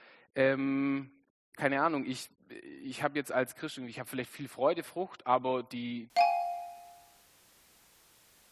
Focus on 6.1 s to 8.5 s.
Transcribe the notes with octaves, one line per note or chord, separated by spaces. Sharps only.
F5 G5 G#5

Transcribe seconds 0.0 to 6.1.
ähm, keine Ahnung, ich, ich habe jetzt als Christ, ich habe vielleicht viel Freudefrucht, aber die,